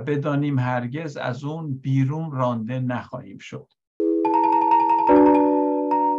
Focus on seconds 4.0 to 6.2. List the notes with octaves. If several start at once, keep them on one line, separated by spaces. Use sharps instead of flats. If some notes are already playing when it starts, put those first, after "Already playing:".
Already playing: E4 G#4 B4
A5
A#5
A5
A#5
A5
A#5
A5
A#5
A5
D4 F#4 B4 D5 A#5
A5
A#5
A5
A#5